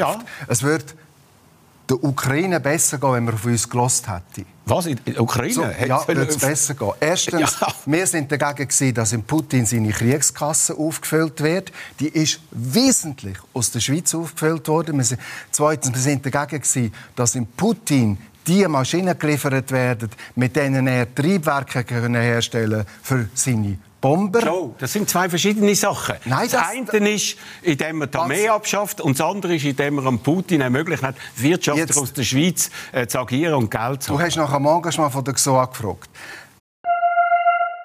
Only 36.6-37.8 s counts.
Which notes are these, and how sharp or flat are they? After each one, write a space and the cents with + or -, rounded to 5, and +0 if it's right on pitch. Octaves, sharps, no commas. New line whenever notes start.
F5 -10